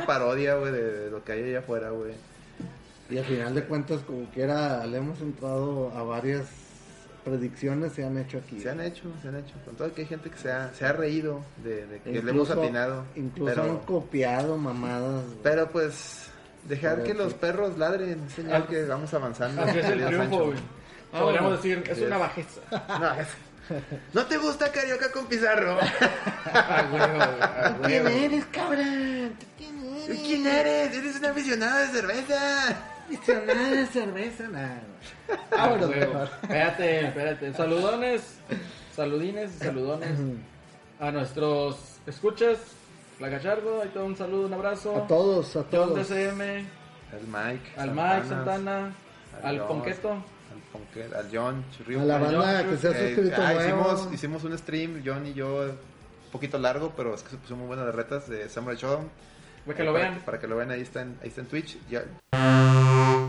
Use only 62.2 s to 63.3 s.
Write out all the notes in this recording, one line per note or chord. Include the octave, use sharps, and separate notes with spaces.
C3